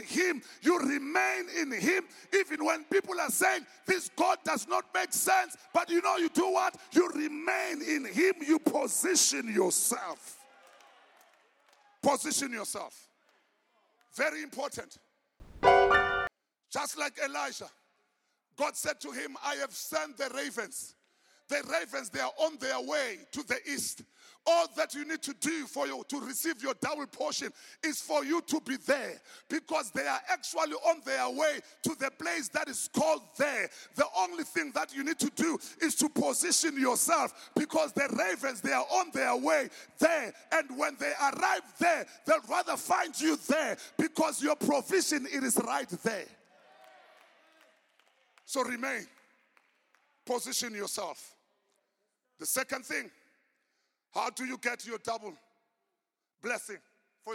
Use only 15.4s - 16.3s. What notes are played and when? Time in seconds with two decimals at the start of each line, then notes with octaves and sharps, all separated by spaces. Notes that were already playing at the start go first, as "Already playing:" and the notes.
15.63 G4 B4 C#5 F5 F#5
15.91 D6 F6 F#6 A6